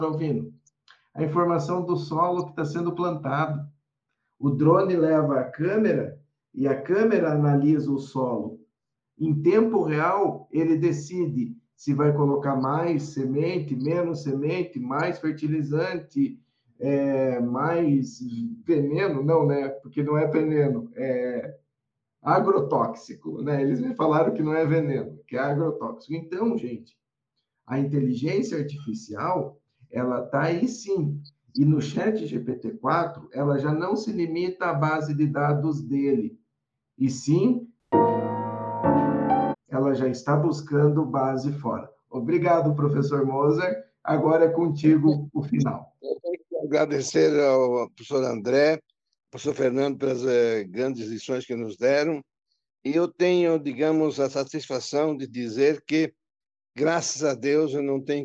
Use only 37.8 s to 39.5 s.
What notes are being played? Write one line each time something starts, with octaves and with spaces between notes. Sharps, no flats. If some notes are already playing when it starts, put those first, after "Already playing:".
A2 E3 A#3 A#5
F2 D3 A3 C#4 A5
G5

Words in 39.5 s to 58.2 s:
ela já está buscando base fora. Obrigado, professor Moser. Agora é contigo o final. Eu tenho que agradecer ao professor André, ao professor Fernando pelas eh, grandes lições que nos deram e eu tenho, digamos, a satisfação de dizer que, graças a Deus, eu não tenho